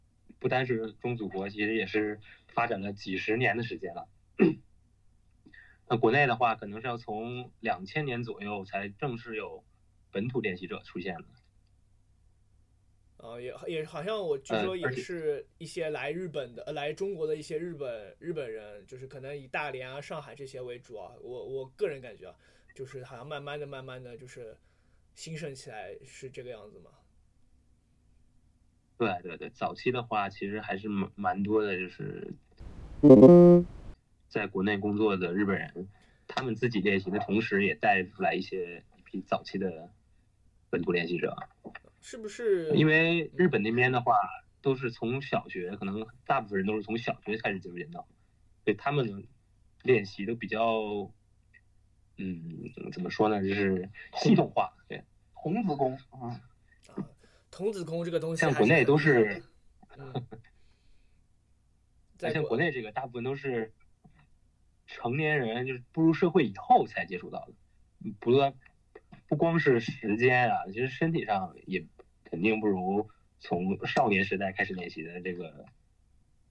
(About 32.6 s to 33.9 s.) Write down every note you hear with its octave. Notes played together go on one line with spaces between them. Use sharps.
D3
C3
G#2
C3
F3